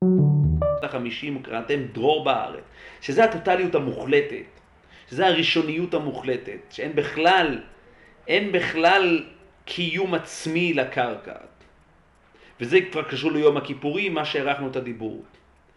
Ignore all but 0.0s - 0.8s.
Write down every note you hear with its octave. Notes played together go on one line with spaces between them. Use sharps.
F#3
D3
D#2
D5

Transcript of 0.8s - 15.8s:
החמישים וקראתם דרור בארץ, שזה הטוטליות המוחלטת, שזה הראשוניות המוחלטת, שאין בכלל, אין בכלל קיום עצמי לקרקע. וזה כבר קשור ליום הכיפורים, מה שהארכנו את הדיבור.